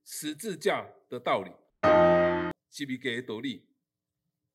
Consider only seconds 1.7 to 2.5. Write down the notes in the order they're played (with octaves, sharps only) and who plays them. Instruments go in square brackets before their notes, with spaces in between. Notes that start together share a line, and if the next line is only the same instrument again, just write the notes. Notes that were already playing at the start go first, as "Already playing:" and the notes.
[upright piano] F2 F3 D#4 D#5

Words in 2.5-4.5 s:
西比给斗利，